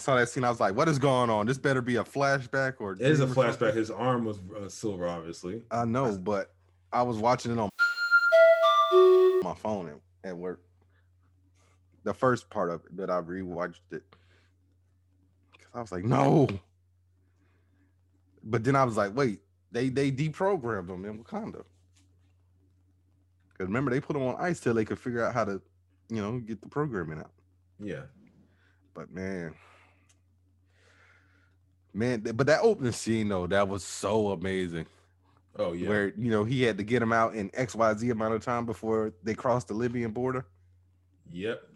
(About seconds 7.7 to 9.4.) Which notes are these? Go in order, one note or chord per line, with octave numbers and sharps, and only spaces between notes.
F6
E5
D6
F#4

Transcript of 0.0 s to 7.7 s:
saw that scene, I was like, "What is going on? This better be a flashback or It is a dream or something." flashback. His arm was uh, silver, obviously. I know, but I was watching it on